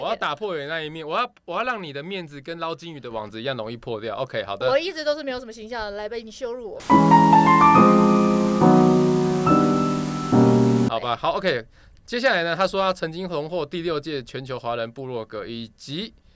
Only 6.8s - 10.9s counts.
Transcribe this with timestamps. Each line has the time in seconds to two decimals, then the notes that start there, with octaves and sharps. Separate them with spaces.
6.90 E3 G#3 C#4 B5
7.11 A#5
7.33 A5
7.46 C6
7.61 D6
7.75 F3 G#3 C4 D#6
8.61 D#3 F#3 B3
9.46 D#3 G3 B3 D4 E6
10.32 B2 G3 A#3 C#4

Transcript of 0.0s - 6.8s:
我要打破你的那一面，我要我要让你的面子跟捞金鱼的网子一样容易破掉。OK，好的。我一直都是没有什么形象的，来被你羞辱我。